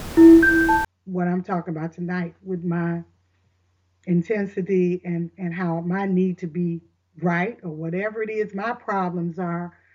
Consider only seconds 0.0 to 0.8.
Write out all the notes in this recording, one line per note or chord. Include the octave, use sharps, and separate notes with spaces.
E4
G6
A5